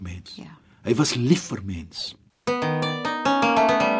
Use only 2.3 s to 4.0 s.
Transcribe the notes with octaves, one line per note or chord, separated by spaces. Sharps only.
B3
D#3
D5
D#4
C#4
A#3
A3
B3
G3